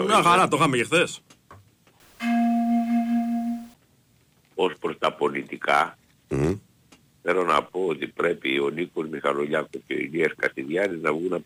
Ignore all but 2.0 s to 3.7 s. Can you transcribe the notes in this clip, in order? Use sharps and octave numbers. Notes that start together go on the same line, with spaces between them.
A#3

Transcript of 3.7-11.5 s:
Ως προς τα πολιτικά, Μμμ. Θέλω να πω ότι πρέπει ο Νίκος Μιχαλολιάκος και ο Ηλίας Καστιδιάνης να βγουν από